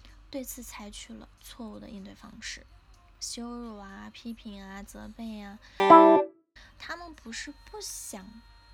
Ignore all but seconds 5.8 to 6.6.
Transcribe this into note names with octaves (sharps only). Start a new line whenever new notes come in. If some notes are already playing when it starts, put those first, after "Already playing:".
Already playing: G3 D4 G4
E4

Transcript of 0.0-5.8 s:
对此采取了错误的应对方式，羞辱啊、批评啊、责备啊。